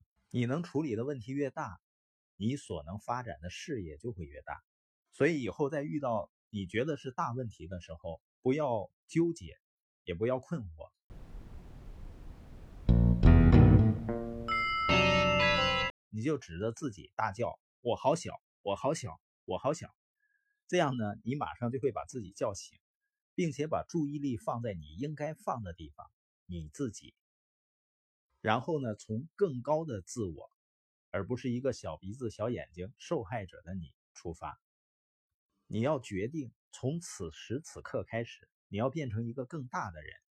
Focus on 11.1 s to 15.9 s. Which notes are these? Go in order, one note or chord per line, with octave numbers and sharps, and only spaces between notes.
A#1
F1 E2
B1 G2 A#2 D#3
A2
A#2
E6 C7
F2 C3 F#3 D4 D#4 C7 E7 F7
B4 G#6 B6 C7
C4 F7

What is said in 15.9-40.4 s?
你就指着自己大叫：“我好小，我好小，我好小。”这样呢，你马上就会把自己叫醒。并且把注意力放在你应该放的地方，你自己。然后呢，从更高的自我，而不是一个小鼻子小眼睛受害者的你出发。你要决定从此时此刻开始，你要变成一个更大的人，